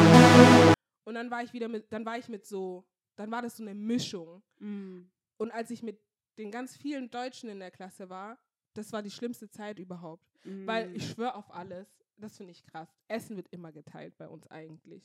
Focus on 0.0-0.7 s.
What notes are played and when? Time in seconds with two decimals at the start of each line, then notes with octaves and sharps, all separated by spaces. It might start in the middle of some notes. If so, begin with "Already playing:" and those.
Already playing: G#2 E3
0.13 B3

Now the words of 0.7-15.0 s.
Und dann war ich wieder mit, dann war ich mit so, dann war das so eine Mischung. Mm. Und als ich mit den ganz vielen Deutschen in der Klasse war, das war die schlimmste Zeit überhaupt. Mm. Weil ich schwöre auf alles, das finde ich krass. Essen wird immer geteilt bei uns eigentlich.